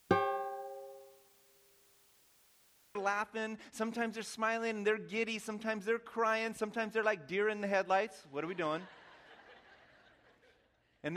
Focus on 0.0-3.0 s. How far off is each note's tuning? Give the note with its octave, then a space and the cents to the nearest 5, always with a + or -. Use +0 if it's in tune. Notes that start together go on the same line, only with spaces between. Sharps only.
G4 +35 C#5 -40 G5 +0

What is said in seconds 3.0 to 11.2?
laughing, sometimes they're smiling, and they're giddy, sometimes they're crying, sometimes they're like deer in the headlights. What are we doing? and